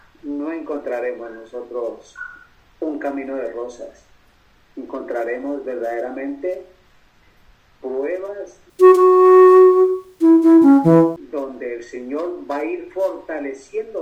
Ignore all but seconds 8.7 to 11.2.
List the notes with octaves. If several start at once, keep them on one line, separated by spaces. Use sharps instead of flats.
F#4
F#4
E4
E4
C#4
E3